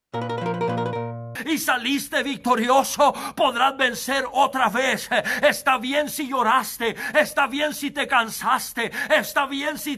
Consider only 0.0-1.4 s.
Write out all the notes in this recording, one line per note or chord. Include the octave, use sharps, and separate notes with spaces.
A#2 A#4
B4
A#4
B4
F3 A#4
B4
A#4
A#2 B4
A#4
B4
A#2 A#4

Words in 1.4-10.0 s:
y saliste victorioso, podrás vencer otra vez. Está bien si lloraste, está bien si te cansaste, está bien si